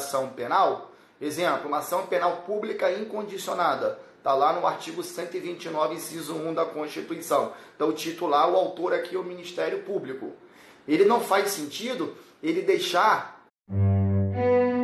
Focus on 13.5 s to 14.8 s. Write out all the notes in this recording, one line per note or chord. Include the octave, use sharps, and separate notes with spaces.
G2
B3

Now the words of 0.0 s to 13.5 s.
ação penal, exemplo, uma ação penal pública incondicionada, Está lá no artigo 129, inciso 1 da Constituição. Então, o titular, o autor aqui é o Ministério Público. Ele não faz sentido ele deixar